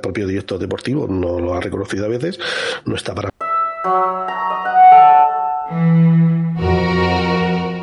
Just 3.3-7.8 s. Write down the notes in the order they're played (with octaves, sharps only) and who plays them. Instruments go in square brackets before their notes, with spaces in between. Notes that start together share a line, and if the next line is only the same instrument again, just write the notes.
[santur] E5
F#3
A#5
D#5
F#5
A4
[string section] E3
F2 F#4 A#4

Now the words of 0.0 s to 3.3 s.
propio director deportivo, no lo ha reconocido a veces, no está para